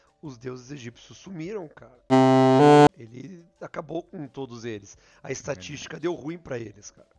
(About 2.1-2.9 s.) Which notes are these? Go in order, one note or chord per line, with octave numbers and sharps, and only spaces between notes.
C3
D3